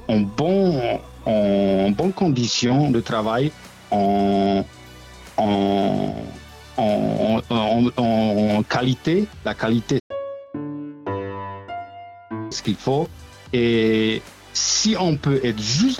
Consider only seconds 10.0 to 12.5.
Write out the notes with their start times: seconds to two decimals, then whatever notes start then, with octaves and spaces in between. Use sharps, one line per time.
10.10 C#5
10.54 D3
11.07 G2
11.68 F5
12.31 A2